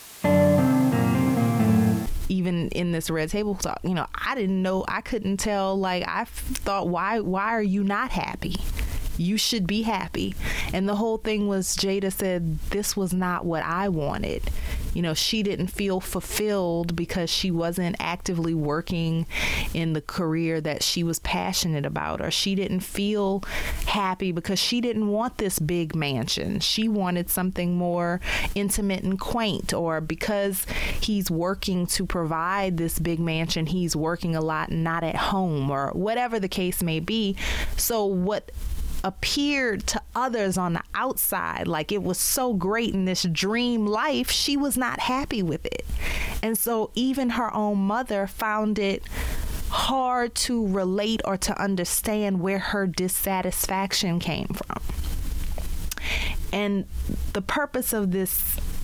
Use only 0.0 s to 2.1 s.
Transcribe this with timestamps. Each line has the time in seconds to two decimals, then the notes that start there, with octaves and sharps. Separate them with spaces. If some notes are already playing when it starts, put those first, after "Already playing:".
0.24 F#2 D3 D4
0.58 C3 D#3 C4
0.92 F#2 A#2 A#3
1.14 C3 C4
1.27 D#3
1.37 A#2 A#3
1.59 F#2 A2 A3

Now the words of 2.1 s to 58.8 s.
even in this red table talk, you know, I didn't know, I couldn't tell. Like, I thought, why, why are you not happy? You should be happy. And the whole thing was Jada said, This was not what I wanted. You know, she didn't feel fulfilled because she wasn't actively working in the career that she was passionate about, or she didn't feel happy because she didn't want this big mansion. She wanted something more intimate and quaint, or because he's working to provide this big mansion, he's working a lot not at home, or whatever the case may be. So, what appeared to others on the outside like it was so great in this dream life, she was not happy with it. And so even her own mother found it hard to relate or to understand where her dissatisfaction came from. And the purpose of this